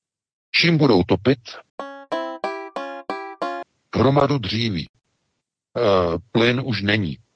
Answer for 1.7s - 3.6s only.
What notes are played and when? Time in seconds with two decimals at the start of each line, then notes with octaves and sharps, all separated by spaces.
1.79 C#4
2.12 C4 E4
2.44 E4 G4
2.76 C#4 F4
3.10 E4 G4
3.42 C#4 F4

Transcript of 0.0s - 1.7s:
čím budou topit